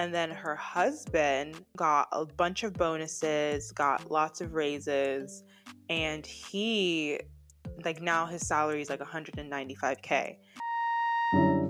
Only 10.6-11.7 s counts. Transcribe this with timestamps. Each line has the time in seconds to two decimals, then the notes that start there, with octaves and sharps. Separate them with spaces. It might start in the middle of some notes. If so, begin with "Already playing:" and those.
Already playing: A#5
11.32 F#2 D3 G3 C#4 E4